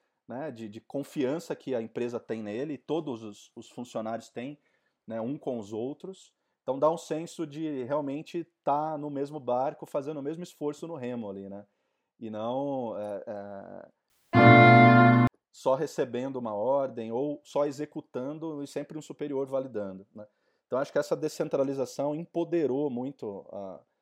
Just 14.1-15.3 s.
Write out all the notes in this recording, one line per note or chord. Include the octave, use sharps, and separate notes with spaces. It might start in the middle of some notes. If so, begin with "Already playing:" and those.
B2 A3 D4 F4